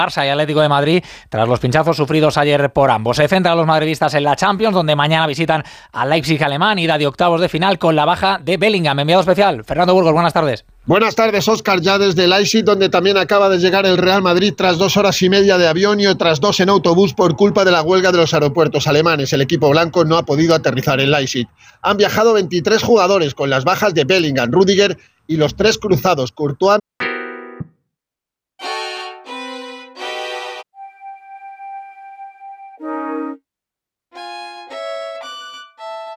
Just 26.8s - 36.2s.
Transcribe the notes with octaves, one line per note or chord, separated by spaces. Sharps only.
B3 E4 F#4 G4 A#4 C5
F#4 A4 D#5 G5 F6
C4 B4
F#4 G4 A4 B4 D#5 G5
G5
C#4 D#4 A#4
F4 G#5
C#5 E5
D6 F#6
E5 A5